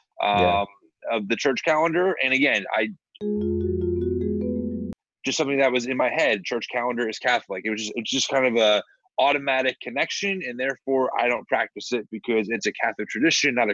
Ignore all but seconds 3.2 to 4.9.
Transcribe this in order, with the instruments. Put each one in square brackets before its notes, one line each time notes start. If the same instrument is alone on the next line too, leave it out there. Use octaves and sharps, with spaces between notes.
[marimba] G#3 F4 G#4
F2
F4
F2
F#4
F3
F2 F4
B3
F#4
B3
F2 G#3 G#4
A3 B3 B4
A3
F#3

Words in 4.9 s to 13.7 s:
just something that was in my head church calendar is catholic. It was just, just kind of a automatic connection and therefore i don't practice it because it's a catholic tradition not a